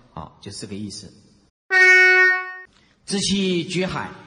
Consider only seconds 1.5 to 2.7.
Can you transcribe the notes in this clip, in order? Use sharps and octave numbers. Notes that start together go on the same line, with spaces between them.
F#4